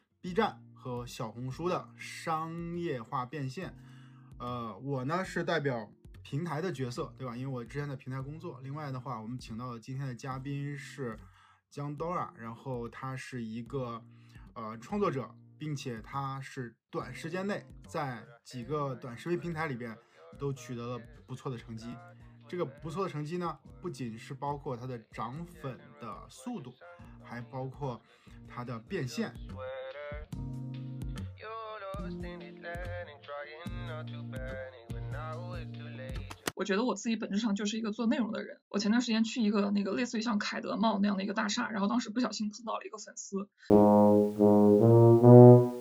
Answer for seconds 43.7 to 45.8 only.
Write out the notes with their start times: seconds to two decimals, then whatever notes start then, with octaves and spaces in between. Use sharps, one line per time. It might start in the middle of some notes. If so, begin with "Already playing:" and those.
Already playing: G#2
44.38 G#2
44.80 A#2
45.22 B2